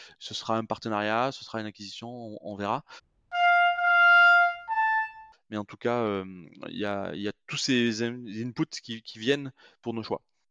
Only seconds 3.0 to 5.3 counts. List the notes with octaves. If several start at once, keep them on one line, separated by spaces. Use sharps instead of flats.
F5
F5
A5